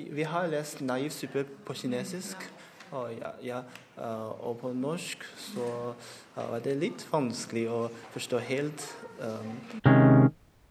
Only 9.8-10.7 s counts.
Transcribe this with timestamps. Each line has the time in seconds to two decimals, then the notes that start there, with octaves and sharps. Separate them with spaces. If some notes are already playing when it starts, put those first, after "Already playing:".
9.86 C3 D#3 G#3 C#4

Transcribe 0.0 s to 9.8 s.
vi, har lest 'Naiv super' på kinesisk. Og, ja, ja, og på norsk så var det litt vanskelig å forstå helt um,